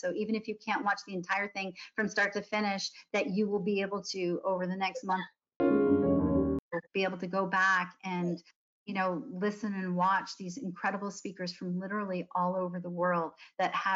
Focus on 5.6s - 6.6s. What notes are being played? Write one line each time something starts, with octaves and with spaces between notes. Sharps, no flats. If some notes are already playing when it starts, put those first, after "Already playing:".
Already playing: D#3 C#4 F4
G#3
G2
F1 C#4
D#2
C#4
G3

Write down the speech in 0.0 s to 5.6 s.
So even if you can't watch the entire thing from start to finish, that you will be able to over the next month